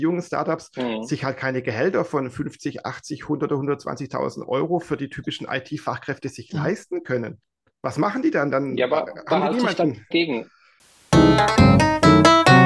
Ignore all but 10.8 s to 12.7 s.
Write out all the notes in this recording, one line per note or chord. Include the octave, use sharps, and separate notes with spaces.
C2 C3 E3 G#3 A3 D#4
G#3
A3
G#1 F#2 C#3 C4
D#4
F#2 D#3 A3 E4
E4
C3 F#3 C4 F#4